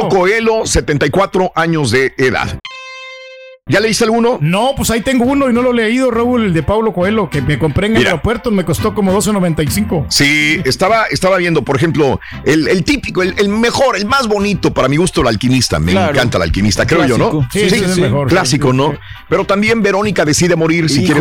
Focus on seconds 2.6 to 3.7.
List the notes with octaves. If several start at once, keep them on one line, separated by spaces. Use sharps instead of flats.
C5 C6